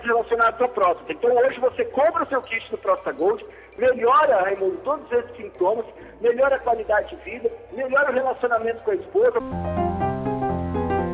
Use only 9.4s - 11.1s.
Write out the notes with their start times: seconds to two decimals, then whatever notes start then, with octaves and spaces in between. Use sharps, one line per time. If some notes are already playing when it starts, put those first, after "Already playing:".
Already playing: C4
9.51 F2
9.65 D#5
9.77 G3 F4 F5
10.00 C3 G4 G5
10.25 C4 G#4 G#5
10.42 G4 G5
10.49 F2
10.74 B3 G#4 G#5
10.90 G4 G5
10.98 F3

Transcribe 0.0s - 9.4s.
relacionados à próstata. Então hoje você compra o seu kit do Próstata Gold, melhora, Raimundo, todos esses sintomas, melhora a qualidade de vida, melhora o relacionamento com a esposa.